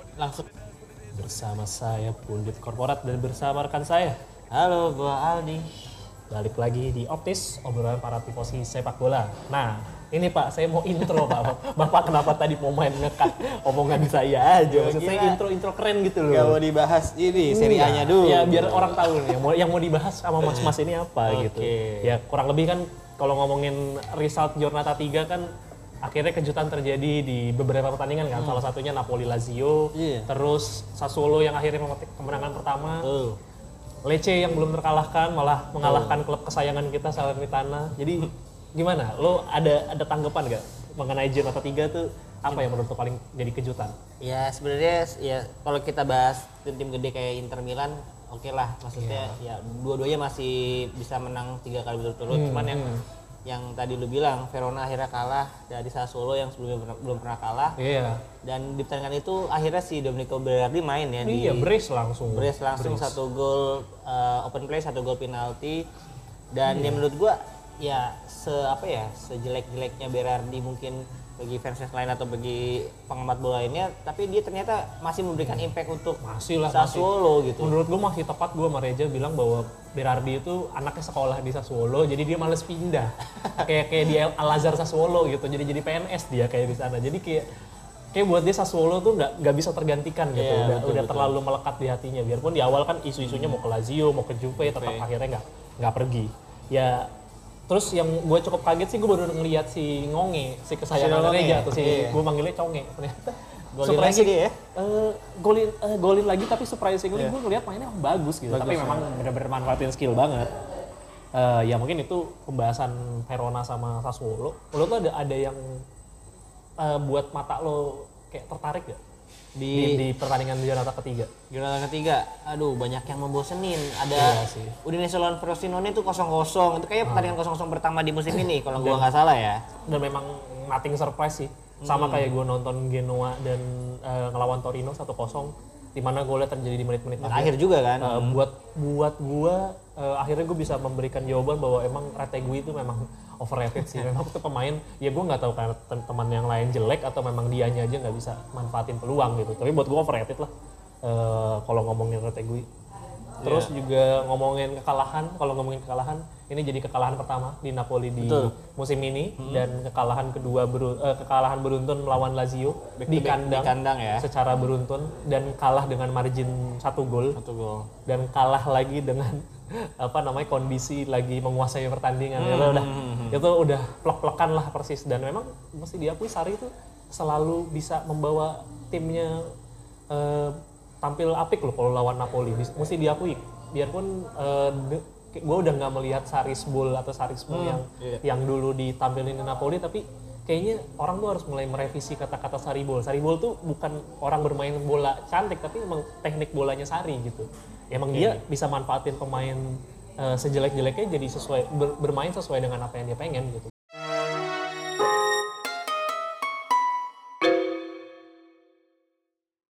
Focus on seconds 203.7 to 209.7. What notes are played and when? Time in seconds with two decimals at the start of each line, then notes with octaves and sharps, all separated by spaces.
203.89 D#3 E5
204.30 F#4
204.65 A#6
204.99 G#4 C5 D5
205.65 F5
205.88 D#5
206.09 E5
206.42 C#6
206.71 B5
207.42 E4 F#4 B4 C5 F5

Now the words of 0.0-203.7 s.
langsung. bersama saya Pundit Korporat dan bersama rekan saya Halo, gua Aldi. Balik lagi di Optis obrolan para tifosi sepak bola. Nah ini Pak saya mau intro Pak. Bapak kenapa tadi mau main ngekat omongan saya aja? Maksud saya kira- intro intro keren gitu loh. Gak mau dibahas ini seri A-nya dulu. Ya biar orang tahu nih yang mau, yang mau dibahas sama Mas Mas ini apa Oke. gitu. Ya kurang lebih kan kalau ngomongin result Giornata 3 kan akhirnya kejutan terjadi di beberapa pertandingan kan. Salah satunya Napoli Lazio, Hmm. Iya. terus Sassuolo yang akhirnya memetik kemenangan pertama. Tuh. Lecce yang belum terkalahkan malah mengalahkan klub kesayangan kita Salernitana. Jadi gimana? Lo ada ada tanggapan gak mengenai Giornata 3 tuh apa yang menurut lo paling jadi kejutan? Ya sebenarnya ya kalau kita bahas tim-tim gede kayak Inter Milan, oke lah. Maksudnya ya dua-duanya masih bisa menang tiga kali berturut-turut. Cuman yang yang tadi lu bilang Verona akhirnya kalah dari Sassuolo yang sebelumnya pernah- belum pernah kalah. Iya. Dan di pertandingan itu akhirnya si Domenico Berardi main ya di Iya, brace langsung. brace langsung satu gol uh, open play satu gol penalti dan yang menurut gua ya se apa ya sejelek-jeleknya Berardi mungkin bagi fans fans lain atau bagi pengamat bola lainnya tapi dia ternyata masih memberikan impact untuk Masih lah, masih. Sassuolo gitu Menurut gue masih tepat gue sama Reja bilang bahwa Berardi itu anaknya sekolah di Sassuolo, jadi dia males pindah. kayak kayak di Al Azhar Sassuolo gitu, jadi jadi PNS dia kayak di sana. Jadi kayak kayak buat dia Sassuolo tuh nggak nggak bisa tergantikan gitu, Iya, udah, betul, udah betul. terlalu melekat di hatinya. Biarpun di awal kan isu-isunya mau ke Lazio, mau ke Juve, tetap akhirnya nggak nggak pergi. Ya terus yang gue cukup kaget sih gue baru ngeliat si Ngonge, si kesayangan Ngonge, Reja tuh si iya. gue manggilnya Conge ternyata. Golin lagi dia ya? Eh, golin eh, golin lagi tapi surprisingly gue ngeliat mainnya bagus gitu tapi memang benar-benar manfaatin skill banget. Eh, ya mungkin itu pembahasan Verona sama Sassuolo. Lo tuh ada ada yang eh, buat mata lo kayak tertarik gak di, Di- di pertandingan di Giornata ketiga Giornata ketiga, aduh banyak yang membosenin. Ada Iya sih. Udinese lawan Frosinone itu kosong-kosong. Itu kayak pertandingan kosong-kosong pertama di musim ini kalau gua nggak salah ya. dan memang nothing surprise sih sama kayak gue nonton Genoa dan eh, ngelawan Torino 1-0 di mana golnya terjadi di menit-menit akhir Akhir juga kan. Uh, buat buat gua uh, akhirnya gue bisa memberikan jawaban bahwa emang Retegui itu memang overrated sih. Memang itu pemain ya gue nggak tahu karena tem- teman yang lain jelek atau memang dianya aja nggak bisa manfaatin peluang gitu. Tapi buat gue overrated lah uh, kalau ngomongin Retegui. Terus juga ngomongin kekalahan, kalau ngomongin kekalahan, ini jadi kekalahan pertama di Napoli di Betul. musim ini dan kekalahan kedua beru- eh, kekalahan beruntun melawan Lazio di back kandang, di kandang ya. secara beruntun dan kalah dengan margin satu gol. Satu gol. dan kalah lagi dengan apa namanya kondisi lagi menguasai pertandingan. Hmm, itu udah itu udah plek-plekan lah persis. Dan memang mesti diakui Sari itu selalu bisa membawa timnya eh, tampil apik loh kalau lawan Napoli mesti diakui biarpun gue udah nggak melihat Sarisbul atau Sarisbul yang yang dulu ditampilin di Napoli tapi kayaknya orang tuh harus mulai merevisi kata-kata Saribol. Saribol tuh bukan orang bermain bola cantik tapi emang teknik bolanya Sari gitu. Emang dia bisa manfaatin pemain eh, sejelek-jeleknya jadi sesuai ber- bermain sesuai dengan apa yang dia pengen gitu.